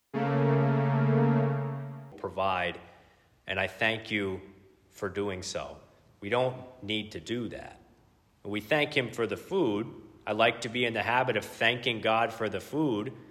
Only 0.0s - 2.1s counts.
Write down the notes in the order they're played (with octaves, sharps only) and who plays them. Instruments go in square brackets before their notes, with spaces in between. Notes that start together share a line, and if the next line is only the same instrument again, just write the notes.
[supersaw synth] C#3 A3 A#3